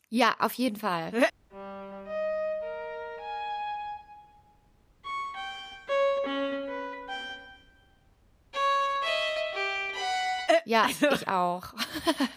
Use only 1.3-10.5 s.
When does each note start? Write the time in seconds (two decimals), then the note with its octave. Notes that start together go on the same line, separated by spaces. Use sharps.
1.52 G3
2.07 D#5
2.63 A#4
3.20 G#5
5.05 C#6
5.36 G5
5.88 C#5
6.25 C#4
6.68 B4
7.09 G5
8.53 C#5
9.02 D#5 E5
9.53 G4
9.94 F#5 B5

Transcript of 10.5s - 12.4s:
Ja, ich auch.